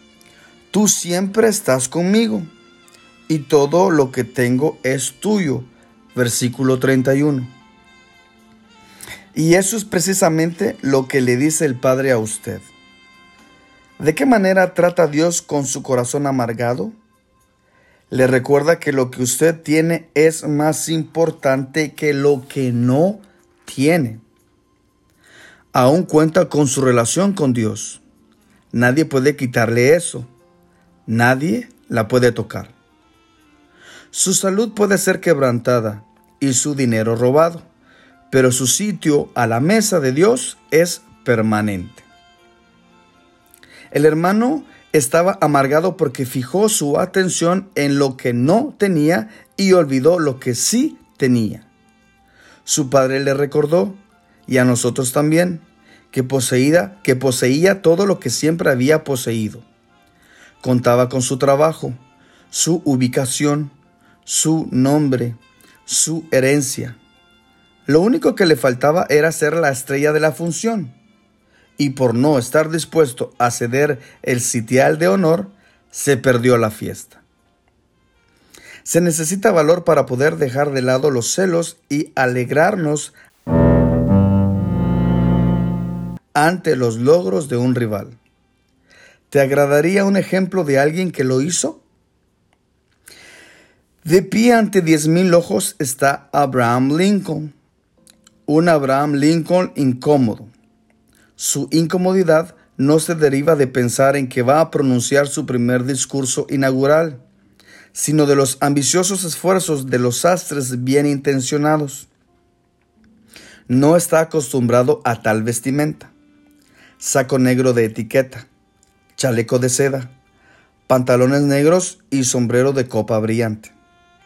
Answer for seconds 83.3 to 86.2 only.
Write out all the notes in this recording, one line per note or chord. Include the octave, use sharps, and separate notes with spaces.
B1 E2
G2
B1 F3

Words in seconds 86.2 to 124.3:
ante los logros de un rival. ¿Te agradaría un ejemplo de alguien que lo hizo? De pie ante diez mil ojos está Abraham Lincoln, un Abraham Lincoln incómodo. Su incomodidad no se deriva de pensar en que va a pronunciar su primer discurso inaugural, sino de los ambiciosos esfuerzos de los sastres bien intencionados. No está acostumbrado a tal vestimenta. Saco negro de etiqueta, chaleco de seda, pantalones negros y sombrero de copa brillante.